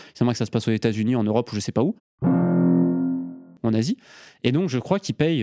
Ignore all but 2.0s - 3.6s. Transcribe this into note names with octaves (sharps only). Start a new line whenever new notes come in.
C3 F3 C4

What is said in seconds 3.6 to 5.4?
en Asie. Et donc, je crois qu'ils payent.